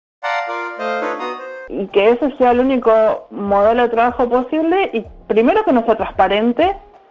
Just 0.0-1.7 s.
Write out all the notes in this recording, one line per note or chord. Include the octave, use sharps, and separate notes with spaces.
D5 F5 F#5 A5 A#5 C6
F4 A#4 D5 F5
A3 C5 D#5 F5
D4 D#4 F4 A4 B4 C#5
B3 F#4 A#5 C6 D#6
C5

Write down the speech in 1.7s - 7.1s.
y que ese sea el único modelo de trabajo posible y primero que no sea transparente,